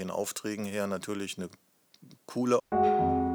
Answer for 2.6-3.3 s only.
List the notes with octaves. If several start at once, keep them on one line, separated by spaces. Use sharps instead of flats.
G#3 F#4
F2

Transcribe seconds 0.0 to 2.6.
den Aufträgen her natürlich eine coole